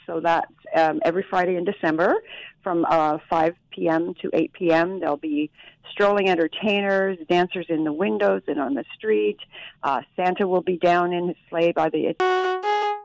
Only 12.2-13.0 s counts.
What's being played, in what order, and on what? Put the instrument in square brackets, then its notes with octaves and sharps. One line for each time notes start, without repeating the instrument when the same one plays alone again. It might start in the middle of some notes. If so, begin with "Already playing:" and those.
Already playing: [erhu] F#4
G#4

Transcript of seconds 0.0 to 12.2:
So that's um, every Friday in December from uh, 5 p.m. to 8 p.m. There'll be strolling entertainers, dancers in the windows and on the street. Uh, Santa will be down in his sleigh by the.